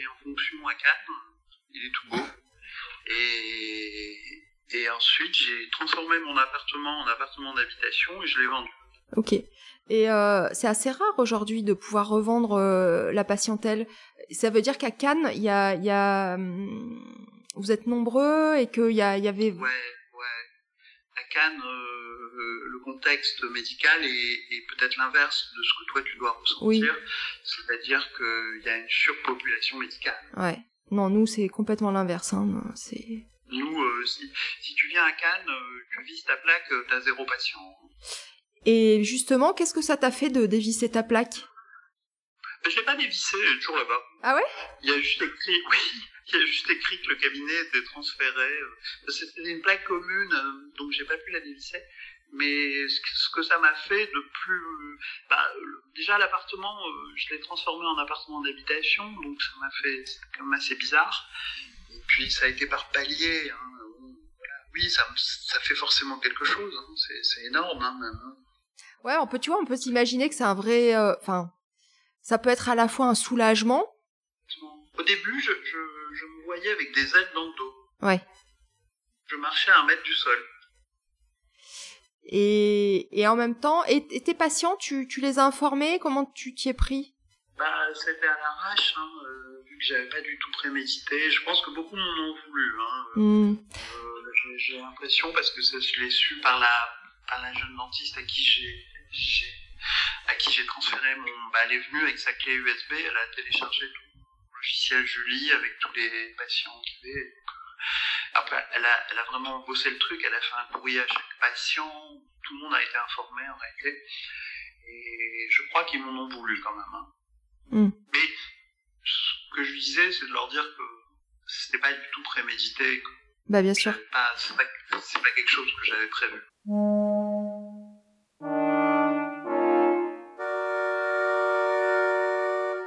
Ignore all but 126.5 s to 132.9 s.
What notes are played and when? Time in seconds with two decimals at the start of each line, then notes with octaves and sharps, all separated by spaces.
126.66 G#3
128.42 D#3 D4
129.46 A#3 C#4 D#4 F4 A4
130.39 F#4 A#4 D5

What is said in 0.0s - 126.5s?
est en fonction à Cannes, il est tout beau. Et, et ensuite, j'ai transformé mon appartement en appartement d'habitation et je l'ai vendu. Ok. Et euh, c'est assez rare aujourd'hui de pouvoir revendre euh, la patientèle. Ça veut dire qu'à Cannes, il y a, il y a, hum, vous êtes nombreux et qu'il y avait. Ouais, ouais. À Cannes, euh, euh, le contexte médical est, est peut-être l'inverse de ce que toi tu dois ressentir. Oui. C'est-à-dire qu'il y a une surpopulation médicale. Ouais. Non, nous c'est complètement l'inverse. Hein. C'est. Nous, euh, si, si tu viens à Cannes, euh, tu vises ta plaque, euh, t'as zéro patient. Et justement, qu'est-ce que ça t'a fait de dévisser ta plaque? Mais je l'ai pas dévissé, elle est toujours là-bas. Ah ouais? Il y a juste écrit, oui, il y a juste écrit que le cabinet était transféré. euh, C'était une plaque commune, donc j'ai pas pu la dévisser. Mais ce que, ça m'a fait de plus, bah, déjà l'appartement, euh, je l'ai transformé en appartement d'habitation, donc ça m'a fait, c'est quand même assez bizarre. Et puis ça a été par palier. Hein. Oui, ça, fait forcément quelque chose. hein, c'est, énorme, hein, même. hein. Ouais, on peut, tu vois, on peut s'imaginer que c'est un vrai. euh, Enfin, ça peut être à la fois un soulagement. Au début, je, je, je me voyais avec des aides dans le dos. Ouais. Je marchais à un mètre du sol. Et, et en même temps, et, et tes patients, tu, tu les as informés Comment tu t'y es pris? Bah, c'était à l'arrache, hein, euh, vu que j'avais pas du tout prémédité. Je pense que beaucoup m'en ont voulu. Hein. Hmm. Euh, j'ai- l'impression, parce que ça, je l'ai su par la, par la jeune dentiste à qui j'ai, j'ai- à qui j'ai transféré mon, bah, elle est venue avec sa clé USB, elle a téléchargé tout le logiciel Julie avec tous les patients qu'il y avait. Après, elle a, elle a vraiment bossé le truc, elle a fait un courrier à chaque patient, tout le monde a été informé en réalité. Et je crois qu'ils m'en ont voulu quand même. Hein. Mm. Mais ce que je disais, c'est de leur dire que c'était pas du tout prémédité, que Bah bien sûr. pas, c'est pas, pas quelque chose que j'avais prévu.